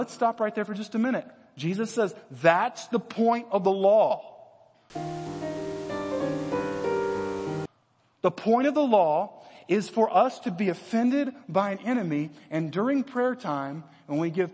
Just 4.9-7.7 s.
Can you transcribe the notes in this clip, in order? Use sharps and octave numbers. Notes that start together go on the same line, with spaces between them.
D#3 F4 F5
G2
D#4 D#5
G3
G2 D4 D5
C5
D#3 C#4 C#5
G2 B4
G3 A#4
G2
D#3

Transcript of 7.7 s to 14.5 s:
The point of the law is for us to be offended by an enemy and during prayer time, when we give